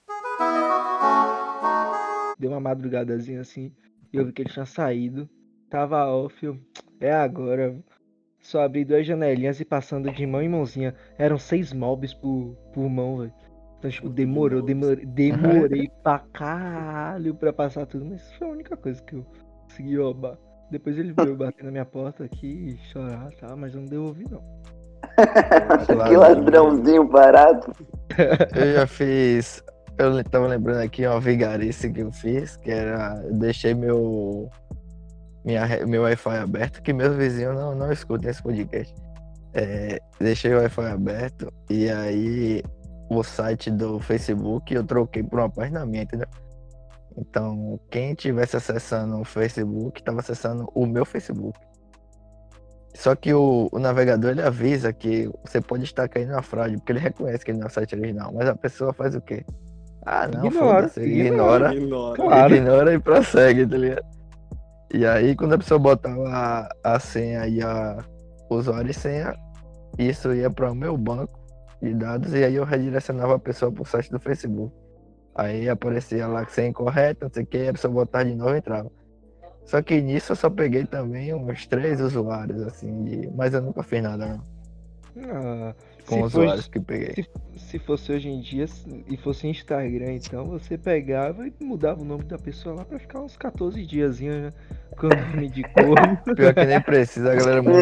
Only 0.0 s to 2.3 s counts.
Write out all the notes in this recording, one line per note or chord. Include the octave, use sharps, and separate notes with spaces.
G#4
B4
B3 E4 E5
D#5
F#4
F#4
A3 C#4 F#4
A3 D#4 F#4
G#4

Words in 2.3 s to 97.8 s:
Deu uma madrugadazinha assim. E eu vi que ele tinha saído. Tava off. Eu, é agora. Só abri duas janelinhas e passando de mão em mãozinha. Eram seis mobs por, por mão, velho. Então, tipo, demorou, demorei, demorei pra caralho pra passar tudo. Mas foi a única coisa que eu consegui roubar. Depois ele veio bater na minha porta aqui e chorar, tá? Mas eu não devolvi, não. que ladrãozinho barato. Eu já fiz. Eu tava lembrando aqui uma vigarice que eu fiz, que era. Eu deixei meu minha, meu Wi-Fi aberto, que meus vizinhos não, não escutem esse podcast. É, deixei o Wi-Fi aberto e aí o site do Facebook eu troquei por uma página minha, entendeu? Então, quem tivesse acessando o Facebook, estava acessando o meu Facebook. Só que o, o, navegador ele avisa que você pode estar caindo na fraude, porque ele reconhece que ele não é o site original. Mas a pessoa faz o quê? Ah, não, ignora, ignora, ignora, claro. ignora e prossegue, tá ligado? E aí, quando a pessoa botava a, a senha e a usuário e senha, isso ia para o meu banco de dados e aí eu redirecionava a pessoa para o site do Facebook. Aí aparecia lá que senha incorreta, não sei o que, a pessoa botava de novo e entrava. Só que nisso eu só peguei também uns três usuários, assim, de... mas eu nunca fiz nada, não. Ah, com os usuários que peguei. Se, se, fosse hoje em dia e fosse Instagram, então você pegava e mudava o nome da pessoa lá pra ficar uns 14 dias, né? Com o nome de corno. Pior que nem precisa, a galera mudou.